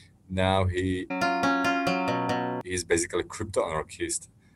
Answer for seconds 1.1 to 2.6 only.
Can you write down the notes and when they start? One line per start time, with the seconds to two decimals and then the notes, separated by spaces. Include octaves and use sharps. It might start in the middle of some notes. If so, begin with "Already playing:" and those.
Already playing: F#3 C#4
1.21 F4
1.43 C#4
1.64 F4
1.87 F#3
2.08 B2
2.29 B2